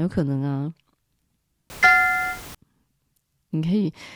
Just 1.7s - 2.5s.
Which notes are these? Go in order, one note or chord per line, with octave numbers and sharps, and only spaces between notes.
F#5 F6 A6 C7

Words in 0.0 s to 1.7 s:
有可能啊。